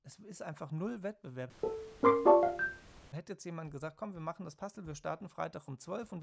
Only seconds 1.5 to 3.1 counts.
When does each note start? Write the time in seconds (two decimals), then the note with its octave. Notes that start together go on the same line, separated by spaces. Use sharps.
1.63 A4
2.03 C#4 A#4 C6 D6 C7
2.25 F4 G4 D5 F5 A5 C#6
2.43 F5
2.59 G6